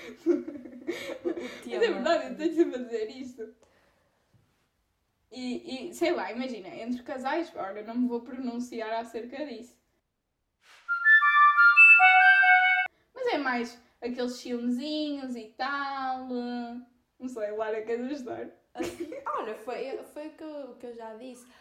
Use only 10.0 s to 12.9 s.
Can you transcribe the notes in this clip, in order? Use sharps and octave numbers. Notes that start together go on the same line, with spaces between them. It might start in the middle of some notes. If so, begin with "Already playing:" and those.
F6
A6
D6
F6
E7
F#5
G6
F#5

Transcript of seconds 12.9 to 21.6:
Mas é mais aqueles filmezinhos e tal. eh, Não sei, Lara, queres ajudar? Olha, foi, foi o que, eu, que eu já disse.